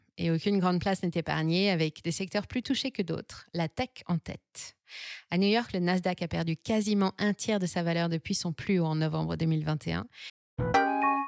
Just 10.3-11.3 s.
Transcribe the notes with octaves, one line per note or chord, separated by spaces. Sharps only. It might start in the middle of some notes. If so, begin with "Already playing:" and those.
E1 A1 A2 B4
G#3 C#4 G4 A#4 G5
G#5
C#6 A#6 D#7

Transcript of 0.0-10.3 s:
et aucune grande place n'est épargnée, avec des secteurs plus touchés que d'autres, la tech en tête. À New York, le Nasdaq a perdu quasiment un tiers de sa valeur depuis son plus haut en novembre 2021,